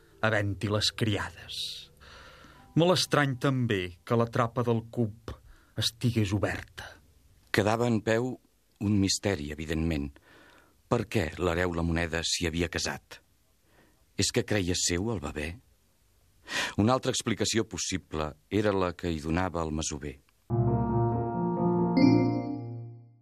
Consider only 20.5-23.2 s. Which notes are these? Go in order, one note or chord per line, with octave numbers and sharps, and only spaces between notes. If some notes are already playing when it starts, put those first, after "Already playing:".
Already playing: C2 A#2
A#3
A#2
A#3
F3
F3
A#3
C4
A#2 D4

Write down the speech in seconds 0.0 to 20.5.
havent-hi les criades. Molt estrany també que la trapa del cub estigués oberta. Quedava en peu un misteri, evidentment. Per què l'hereu la moneda s'hi havia casat? És que creia seu el bebè? Una altra explicació possible era la que hi donava el masover.